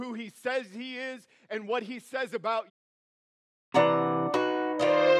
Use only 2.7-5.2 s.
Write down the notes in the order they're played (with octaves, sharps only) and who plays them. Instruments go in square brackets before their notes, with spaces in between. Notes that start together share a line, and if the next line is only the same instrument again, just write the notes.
[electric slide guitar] C3 E3 B4 [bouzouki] D4 F#5 A#5
[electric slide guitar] D#4 B4 [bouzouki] F#4
[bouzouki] D#3 F4 D#5 [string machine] C5 [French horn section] D5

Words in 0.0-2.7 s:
who He says He is and what He says about